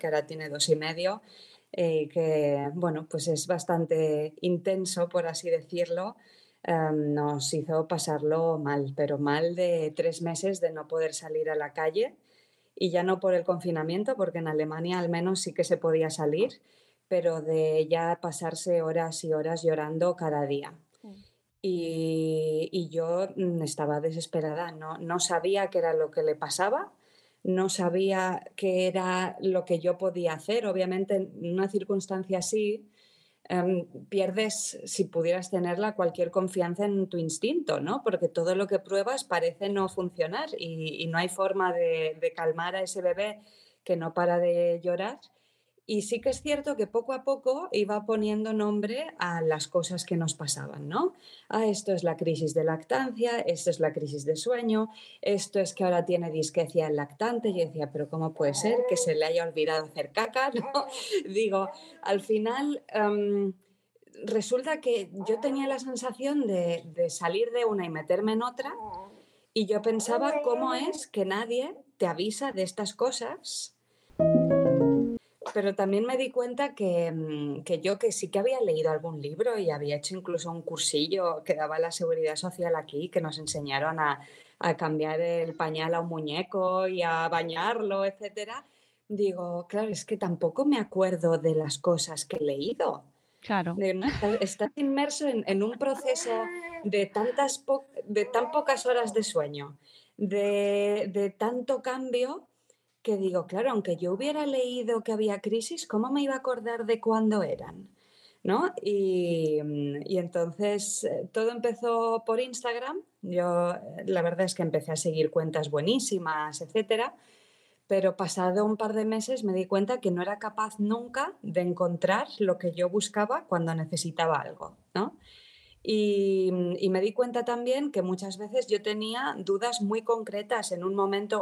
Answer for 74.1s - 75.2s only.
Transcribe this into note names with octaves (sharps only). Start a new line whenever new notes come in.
E3 D#5
C4
E3 C#5
C#3 C5
C#4 A#4
A#3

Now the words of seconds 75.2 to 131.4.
Pero también me di cuenta mm, que, yo que sí que había leído algún libro y había hecho incluso un cursillo que daba la seguridad social aquí, que nos enseñaron a, cambiar el pañal a un muñeco y a bañarlo, etcétera. Digo, claro, es que tampoco me acuerdo de las cosas que he leído. Claro. estás inmerso en, un proceso de, tantas de tan pocas horas de sueño, de, de tanto cambio que digo, claro, aunque yo hubiera leído que había crisis, ¿cómo me iba a acordar de cuándo eran? ¿No? Y, entonces eh, todo empezó por Instagram. Yo la verdad es que empecé a seguir cuentas buenísimas, etcétera. Pero pasado un par de meses me di cuenta que no era capaz nunca de encontrar lo que yo buscaba cuando necesitaba algo, ¿no? Y, me di cuenta también que muchas veces yo tenía dudas muy concretas en un momento,